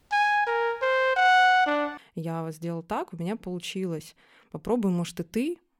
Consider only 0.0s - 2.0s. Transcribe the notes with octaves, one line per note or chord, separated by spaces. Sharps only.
G#5
A#4
C5
F#5
D4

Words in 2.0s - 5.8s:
я сделал так, у меня получилось, попробуй, может, и ты,